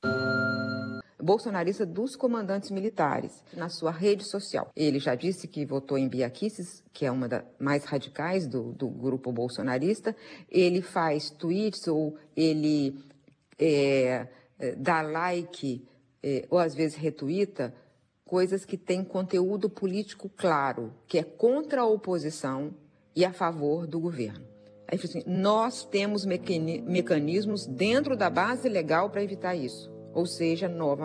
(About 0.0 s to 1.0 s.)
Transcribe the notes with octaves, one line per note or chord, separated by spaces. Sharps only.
A2 C3 F6